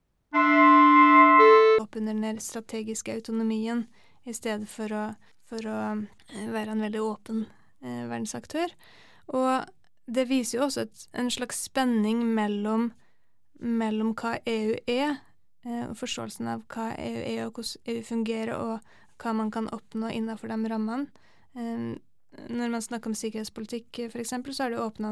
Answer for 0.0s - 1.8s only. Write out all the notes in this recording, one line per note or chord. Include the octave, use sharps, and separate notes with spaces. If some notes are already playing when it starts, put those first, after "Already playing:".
D4 E5 C6
A4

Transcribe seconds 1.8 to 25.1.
opp under den strategiske autonomien, i stedet for å, for å være en veldig åpen eh, verdensaktør. Og det viser jo også et, en slags spenning mellom, mellom hva EU er, eh, og forståelsen av hva EU er, og hvordan EU fungerer, og hva man kan oppnå innenfor de rammene. Um, når man snakker om sikkerhetspolitikk, f.eks., så har det åpna